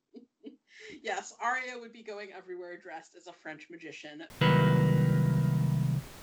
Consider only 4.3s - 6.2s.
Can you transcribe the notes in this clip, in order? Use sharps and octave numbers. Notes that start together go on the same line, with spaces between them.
C2 D#3 F#3 A#3 B4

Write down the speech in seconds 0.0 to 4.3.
Yes Aria would be going everywhere dressed as a french magician.